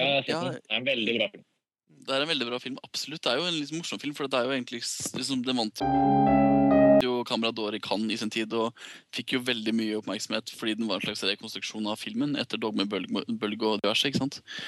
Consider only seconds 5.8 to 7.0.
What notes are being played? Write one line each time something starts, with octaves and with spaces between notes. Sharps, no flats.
C#3 G5
G#3
C#4 E5
C#3
G#3 D#5